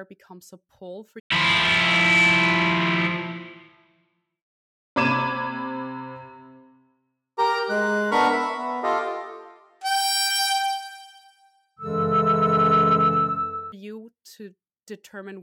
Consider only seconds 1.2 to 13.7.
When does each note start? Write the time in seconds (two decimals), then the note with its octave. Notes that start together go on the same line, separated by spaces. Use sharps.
1.32 F3 E4
4.96 C3 B5 D6 G#6 D#7 E7
7.38 G4 A#4 A#5
7.69 G#3 F#6
8.11 B3 D4 A#4 B5 C#6 F6
8.33 E5 B5
8.58 B3
8.83 F4 G4 A4 D#5 F5
9.84 G5
11.79 F#2 C#3 E3 G#3 A4 E6